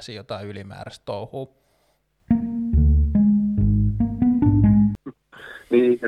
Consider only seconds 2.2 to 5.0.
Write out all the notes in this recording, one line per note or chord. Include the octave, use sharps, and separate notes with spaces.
A#3
D2 D3
G#3
G#1 G#2
A#3
B3
A#1 G#2 D4
G#3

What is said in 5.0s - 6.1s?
Niin, ja